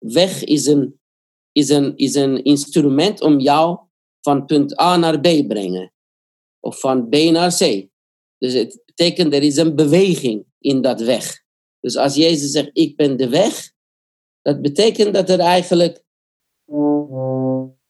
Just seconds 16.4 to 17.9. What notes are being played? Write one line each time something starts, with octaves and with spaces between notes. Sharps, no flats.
D3 D4
C3 C4